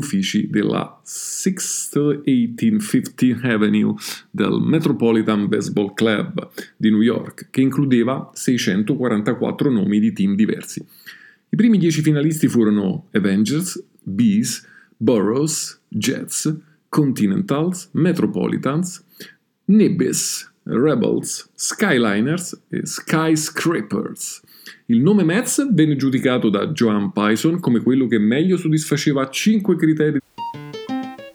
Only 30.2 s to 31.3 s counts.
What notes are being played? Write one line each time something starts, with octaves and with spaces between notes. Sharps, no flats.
A#5
D3
A4
C4
C4
C#5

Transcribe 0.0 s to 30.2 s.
uffici della 6th 1815 Avenue del Metropolitan Baseball Club di New York, che includeva 644 nomi di team diversi. I primi dieci finalisti furono Avengers, Bees, Burroughs, Jets, Continentals, Metropolitans, Nimbus, Rebels, Skyliners e Skyscrapers. Il nome Mets venne giudicato da Joan Pison come quello che meglio soddisfaceva cinque criteri